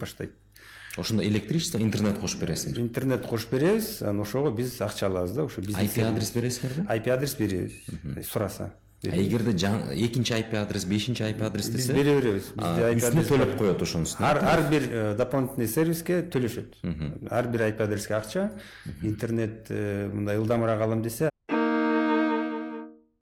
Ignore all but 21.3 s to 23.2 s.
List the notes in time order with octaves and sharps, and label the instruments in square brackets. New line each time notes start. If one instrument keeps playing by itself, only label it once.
[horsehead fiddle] A#3 D#4